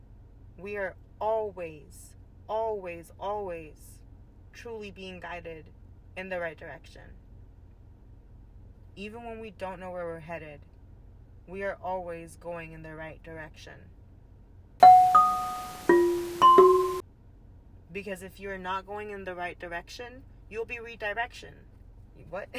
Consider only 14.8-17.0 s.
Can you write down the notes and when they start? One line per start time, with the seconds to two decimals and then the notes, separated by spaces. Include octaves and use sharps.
14.83 F#5
15.15 D#6
15.89 F4
16.42 C6
16.58 F#4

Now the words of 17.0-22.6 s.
Because if you're not going in the right direction, you'll be redirection. What?